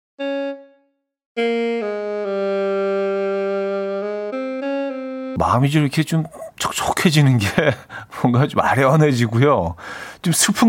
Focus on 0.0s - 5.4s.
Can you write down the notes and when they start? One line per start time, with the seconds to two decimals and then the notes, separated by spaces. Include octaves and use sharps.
0.20 C#4
1.38 A#3
1.82 G#3
2.25 G3
4.02 G#3
4.32 C4
4.61 C#4
4.90 C4